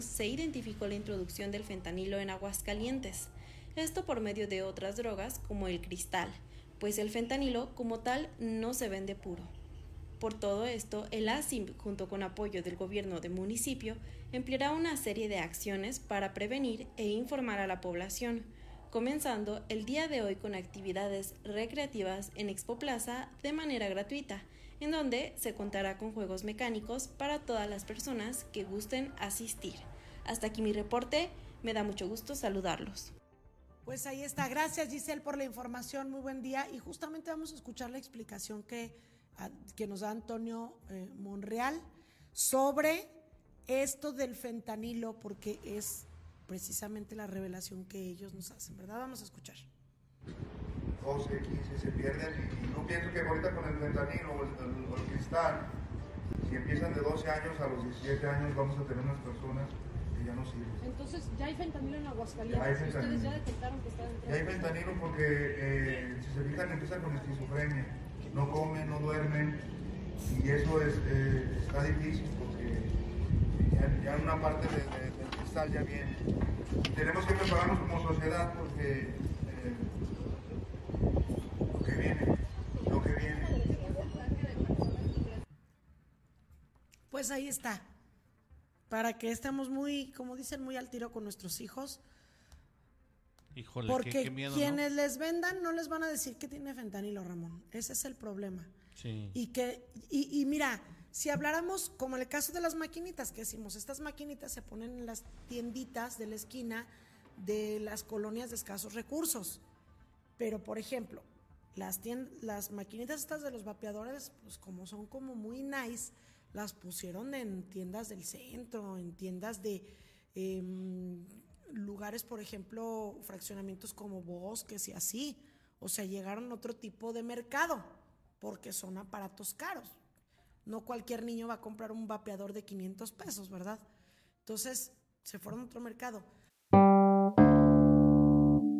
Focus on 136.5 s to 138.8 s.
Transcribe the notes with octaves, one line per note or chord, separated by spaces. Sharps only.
G3
D2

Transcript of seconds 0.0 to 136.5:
se identificó la introducción del fentanilo en Aguascalientes, esto por medio de otras drogas como el cristal, pues el fentanilo como tal no se vende puro. Por todo esto, el ASIM, junto con apoyo del gobierno del municipio, empleará una serie de acciones para prevenir e informar a la población, comenzando el día de hoy con actividades recreativas en Expo Plaza de manera gratuita, en donde se contará con juegos mecánicos para todas las personas que gusten asistir. Hasta aquí mi reporte, me da mucho gusto saludarlos. Pues ahí está. Gracias Giselle por la información. Muy buen día. Y justamente vamos a escuchar la explicación que, que nos da Antonio eh, Monreal sobre esto del fentanilo, porque es precisamente la revelación que ellos nos hacen, ¿verdad? Vamos a escuchar. 12, 15 se pierden y, no pienso que ahorita con el fentanilo o el, el- el cristal, si empiezan de 12 años a los 17 años vamos a tener unas personas que ya no sirven. Entonces, ya hay fentanilo en Aguascalientes. Ya hay Ustedes fentanilo. ya detectaron que está dentro. Y hay fentanilo porque eh, si se fijan empiezan con esquizofrenia, no comen, no duermen y eso es, eh, está difícil porque ya, una parte de- de- del cristal ya viene. Tenemos que prepararnos como sociedad porque eh, lo que viene, lo que viene. Pues ahí está. Para que estemos muy, como dicen, muy al tiro con nuestros hijos. Híjole, Porque qué, qué miedo, ¿no? quienes les vendan no les van a decir que tiene fentanilo, Ramón. Ese es el problema. Sí. Y que, y, y mira, si habláramos como en el caso de las maquinitas que decimos, estas maquinitas se ponen en las tienditas de la esquina de las colonias de escasos recursos. Pero, por ejemplo, las, las maquinitas estas de los vapeadores, pues como son como muy nice, las pusieron en tiendas del centro, en tiendas de em, lugares, por ejemplo, fraccionamientos como bosques y así. O sea, llegaron a otro tipo de mercado, porque son aparatos caros. No cualquier niño va a comprar un vapeador de 500 pesos, ¿verdad? Entonces, se fueron a otro mercado.